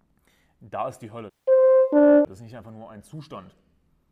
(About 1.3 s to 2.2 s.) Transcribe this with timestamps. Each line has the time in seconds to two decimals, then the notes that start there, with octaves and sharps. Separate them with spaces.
1.48 C5
1.93 D4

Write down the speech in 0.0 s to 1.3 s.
da ist die Hölle.